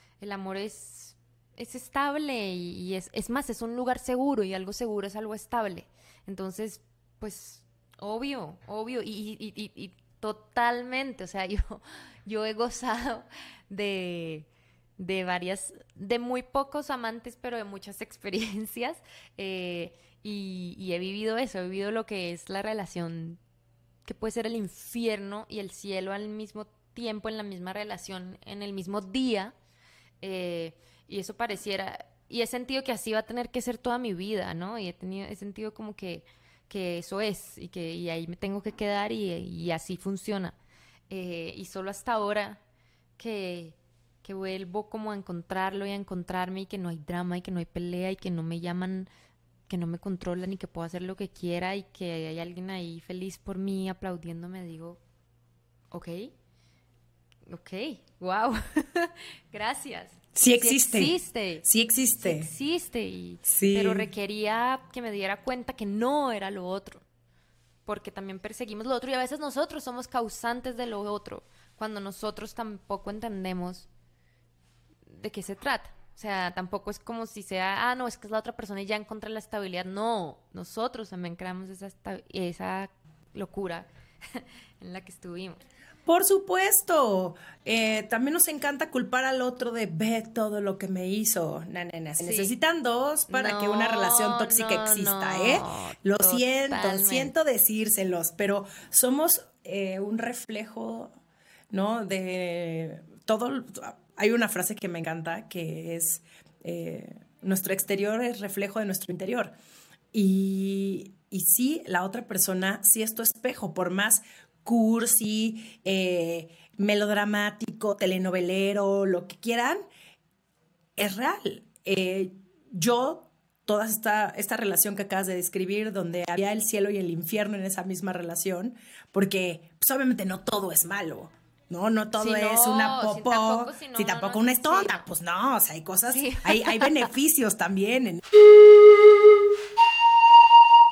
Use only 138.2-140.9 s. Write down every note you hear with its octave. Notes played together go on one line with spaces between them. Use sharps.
G#4
A#5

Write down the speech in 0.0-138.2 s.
el amor es, es estable y, es, es más, es un lugar seguro y algo seguro es algo estable. Entonces, pues, obvio, obvio, y, y, y Totalmente, o sea, yo, yo he gozado de, de varias, de muy pocos amantes, pero de muchas experiencias. Eh, y, he vivido eso, he vivido lo que es la relación que puede ser el infierno y el cielo al mismo tiempo, en la misma relación, en el mismo día. Eh, y eso pareciera, y he sentido que así va a tener que ser toda mi vida, ¿no? Y he tenido, he sentido como que que eso es y que y ahí me tengo que quedar y, así funciona. Eh, y solo hasta ahora que, que vuelvo como a encontrarlo y a encontrarme y que no hay drama y que no hay pelea y que no me llaman, que no me controlan y que puedo hacer lo que quiera y que hay alguien ahí feliz por mí aplaudiéndome, digo, ok, ok, wow, gracias. Sí existe. Sí existe. Sí existe. Sí existe. Y, Pero requería que me diera cuenta que no era lo otro. Porque también perseguimos lo otro y a veces nosotros somos causantes de lo otro. Cuando nosotros tampoco entendemos de qué se trata. O sea, tampoco es como si sea, ah, no, es que es la otra persona y ya encontré la estabilidad. No, nosotros también creamos esa, esa locura en la que estuvimos. Por supuesto. Eh, también nos encanta culpar al otro de ve todo lo que me hizo. necesitan dos para que una relación tóxica exista, ¿eh? Lo siento, siento decírselos, pero somos eh, un reflejo, ¿no? De todo. Hay una frase que me encanta que es eh, nuestro exterior es reflejo de nuestro interior. Y, y sí, la otra persona sí es tu espejo, por más cursi, eh, melodramático, telenovelero, lo que quieran, es real. Eh, yo, toda esta, esta relación que acabas de describir, donde había el cielo y el infierno en esa misma relación, porque pues, obviamente no todo es malo. No, no todo es una popó, si tampoco, una estonda, pues no, o sea, hay cosas, hay, hay beneficios también en